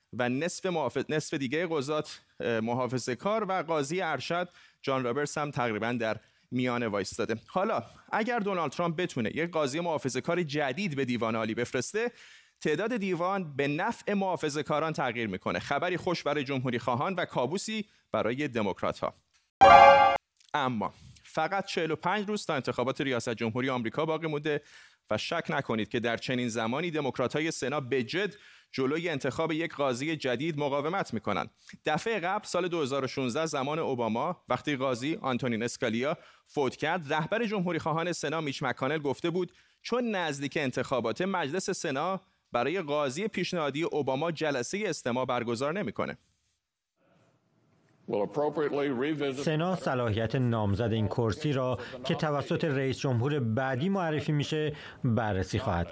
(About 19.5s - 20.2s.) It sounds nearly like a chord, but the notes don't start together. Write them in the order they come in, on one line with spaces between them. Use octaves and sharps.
G5 C#5 D6 F5 G#5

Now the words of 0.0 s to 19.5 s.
و نصف, محافظ... نصف دیگه قضات محافظه کار و قاضی ارشد جان رابرتس هم تقریبا در میانه وایستاده. حالا اگر دونالد ترامپ بتونه یک قاضی محافظه کار جدید به دیوان عالی بفرسته تعداد دیوان به نفع محافظه کاران تغییر می‌کنه. خبری خوش برای جمهوری خواهان و کابوسی برای دموکرات ها